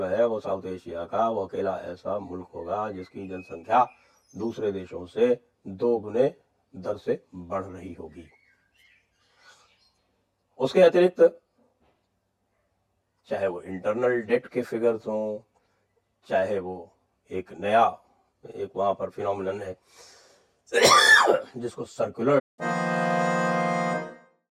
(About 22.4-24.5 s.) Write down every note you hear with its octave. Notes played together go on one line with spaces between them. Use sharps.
D#3 F3 A#3 B3 C5 D#5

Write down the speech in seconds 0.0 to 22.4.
है, वो साउथ एशिया का, वो अकेला ऐसा मुल्क होगा जिसकी जनसंख्या दूसरे देशों से दो गुने दर से बढ़ रही होगी। उसके अतिरिक्त, चाहे वो इंटरनल डेट के फिगर्स हों, चाहे वो एक नया, एक वहाँ पर फिनोमिनन है, जिसको सर्कुलर